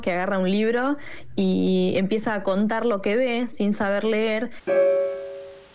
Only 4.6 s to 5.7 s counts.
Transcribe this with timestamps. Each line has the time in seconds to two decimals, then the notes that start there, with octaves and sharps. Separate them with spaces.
4.67 G4 C#5 E5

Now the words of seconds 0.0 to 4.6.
que agarra un libro y empieza a contar lo que ve sin saber leer,